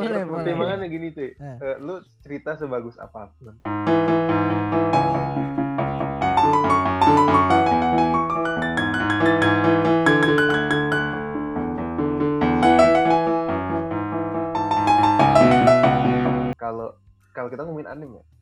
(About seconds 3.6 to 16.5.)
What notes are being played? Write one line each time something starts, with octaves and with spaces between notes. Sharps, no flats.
G#2
E3
E3
G#2
G#2
E3
C#2 G#5
C#2
C#3
C#3
C#2
C#2
F#2 F#5
A5
D3
B5
F#2
C#6
F#2
A5
D3
B5
F#2
C#6
E3 F#5
E2 G#5
F#5
E3
G#5
E3 C#6
D6
E3
F#6
E2
A6
G#2 G#6
F#6
G#2
G#6
E3
A6
G#2 G#6
E3
E3
D3 G#6
G#6
D3
F#6
D2 F#6
G#6
D3 G#6
D2 F#6
D2
D3
E2
E2
D3
D3
E2
E3 F#5
E5
E3
F#5
E3
G#5
E3
F#2
E3
G#2
E3
E3
G#2 A5
A5
G#2
G#5
G#2
A5
C#2 G#5
E5
B2
F#5
B2
E5
C#2 F#5
B2
C#2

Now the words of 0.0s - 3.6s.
Boleh, boleh. pertimbangannya gini cuy. Eh. Lu cerita sebagus apa pun.